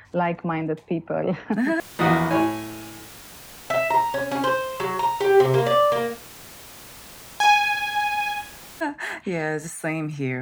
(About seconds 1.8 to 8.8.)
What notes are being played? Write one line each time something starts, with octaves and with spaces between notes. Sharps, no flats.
A#1 E2 F#4 D#6
A2 C#5 G#5
E5
A#5
C#4
C#4
C5
F#3
A#5
G4
C3
A#3
D5
A#3
G#5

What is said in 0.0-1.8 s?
like-minded people.